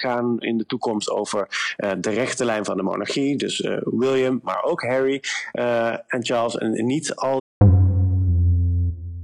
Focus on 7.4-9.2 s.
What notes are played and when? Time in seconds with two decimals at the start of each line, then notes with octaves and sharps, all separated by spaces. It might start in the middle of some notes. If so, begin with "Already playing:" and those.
7.61 G#2
7.68 F#2
8.27 F2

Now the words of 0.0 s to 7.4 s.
gaan in de toekomst over de rechte lijn van de monarchie. Dus William, maar ook Harry en Charles. En niet al